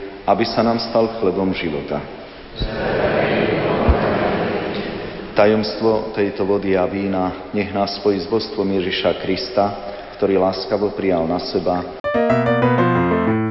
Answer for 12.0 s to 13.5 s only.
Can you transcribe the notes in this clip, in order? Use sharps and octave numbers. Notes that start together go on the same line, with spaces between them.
D5
A#3 D#5
B2 E5
A#3 D5
B2 B4
F3 C5
F2
A3
A2